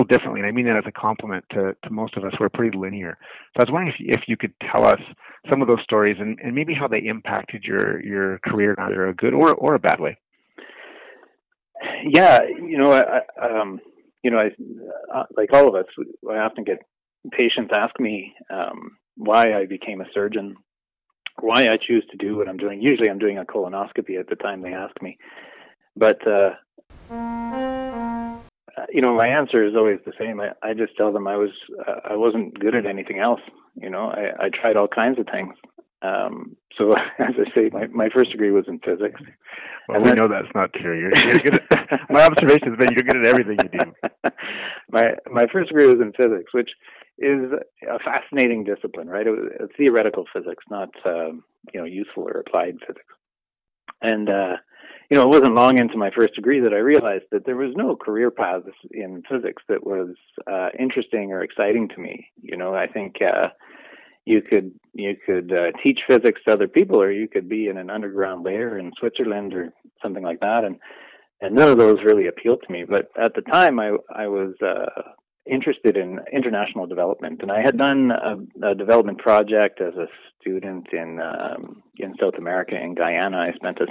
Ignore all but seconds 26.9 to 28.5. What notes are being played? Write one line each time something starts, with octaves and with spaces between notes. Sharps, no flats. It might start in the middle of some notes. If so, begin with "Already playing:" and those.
A#3
C4
A#3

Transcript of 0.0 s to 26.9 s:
differently. And I mean that as a compliment to, to most of us. We're pretty linear. So I was wondering if you, if you could tell us some of those stories and, and maybe how they impacted your, your career in either a good or, or a bad way. Yeah, you know, I, um, you know, I, uh, like all of us, I often get patients ask me um, why I became a surgeon, why I choose to do what I'm doing. Usually, I'm doing a colonoscopy at the time they ask me, but uh,